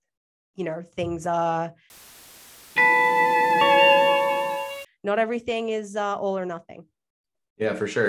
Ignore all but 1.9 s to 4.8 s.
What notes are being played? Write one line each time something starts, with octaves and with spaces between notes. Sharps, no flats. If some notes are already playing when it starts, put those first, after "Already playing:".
B4 A5
C#5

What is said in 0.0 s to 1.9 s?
you know, things are